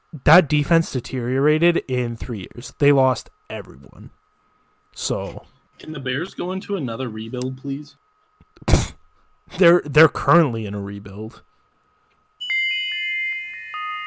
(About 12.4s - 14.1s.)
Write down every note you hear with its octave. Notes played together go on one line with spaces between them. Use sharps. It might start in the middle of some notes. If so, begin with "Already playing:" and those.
Already playing: F#7
C7
D#7
A6
F#7
C7
A#6
D#6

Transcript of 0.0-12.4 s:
that defense deteriorated in 3 years. They lost everyone. So, Can the Bears go into another rebuild, please? they're they're currently in a rebuild.